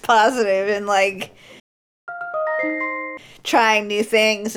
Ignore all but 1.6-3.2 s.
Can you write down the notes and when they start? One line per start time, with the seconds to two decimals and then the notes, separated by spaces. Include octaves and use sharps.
2.08 F5 F6
2.21 F5 F6
2.34 D#5 D#6
2.47 A#5 A#6
2.59 D#4 C5 C7
2.70 A#6
2.80 C6 C7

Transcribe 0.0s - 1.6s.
positive and like